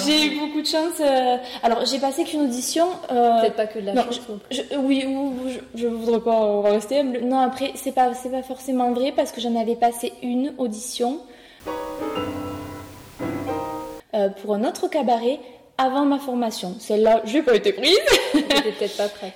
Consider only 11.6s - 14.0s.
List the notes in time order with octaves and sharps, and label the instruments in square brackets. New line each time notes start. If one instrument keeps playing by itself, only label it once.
[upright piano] D#4 G4 B4 C#5 A#5 C#6
C4 D4 D#4 G#4 A4
F1 G2 C3 B4 E6 F7
G2 C3 F3 B3 C#4 E4
D#4 A#4 C5 G5